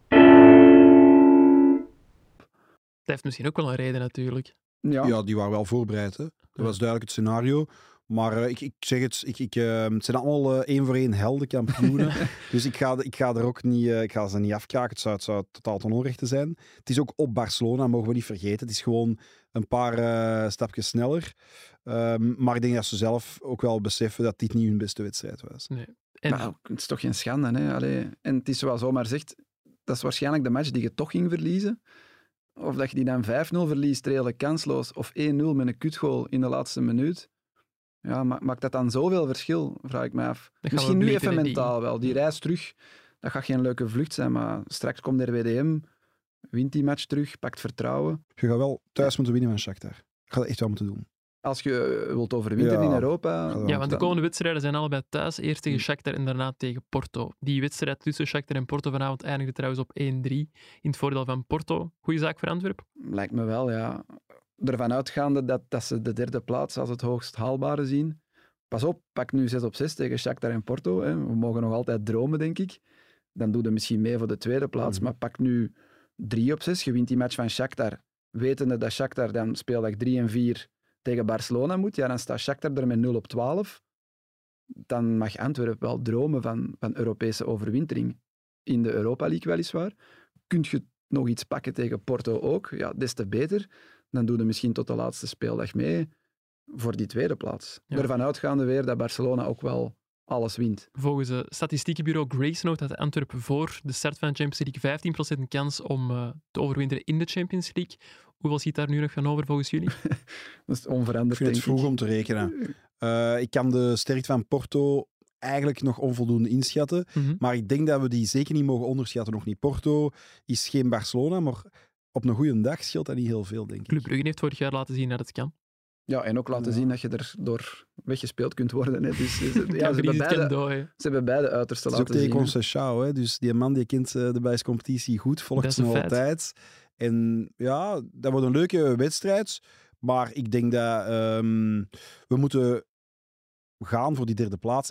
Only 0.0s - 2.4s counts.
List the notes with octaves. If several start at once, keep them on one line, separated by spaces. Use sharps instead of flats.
C#4 D4 E4 F4 A4